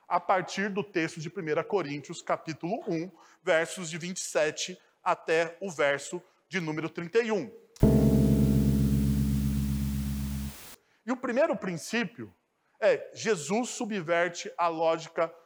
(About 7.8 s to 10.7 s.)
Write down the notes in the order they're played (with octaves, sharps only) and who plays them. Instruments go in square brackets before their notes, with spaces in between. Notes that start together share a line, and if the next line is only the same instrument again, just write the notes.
[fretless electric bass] C#2 C3 D#3 A3